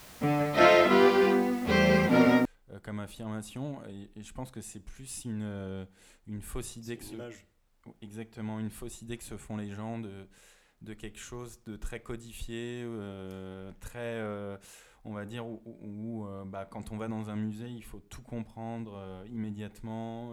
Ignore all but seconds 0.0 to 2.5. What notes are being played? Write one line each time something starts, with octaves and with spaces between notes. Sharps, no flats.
D3
D#4 F4 A4 C5 D#5 E5
G3 B3 F4 G4 B4
B3
E2 G3 A3 G4 C5
B2 F3 C4 D4 A#4